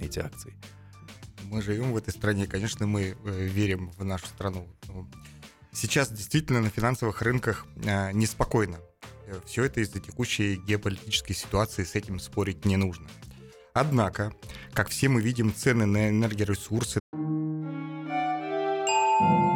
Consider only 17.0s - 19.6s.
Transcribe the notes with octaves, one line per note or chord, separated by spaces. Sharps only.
D#3
C#4
D5 F#5
G4 E5
A5 F7
G1 C#2 F3 F5